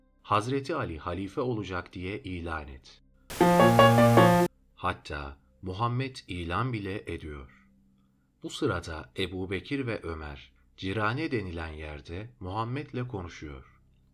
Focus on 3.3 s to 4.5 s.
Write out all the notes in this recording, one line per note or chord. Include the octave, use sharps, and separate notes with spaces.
F3
A#2 C#5
A#2 C#5
A#2 D5
F3 C#5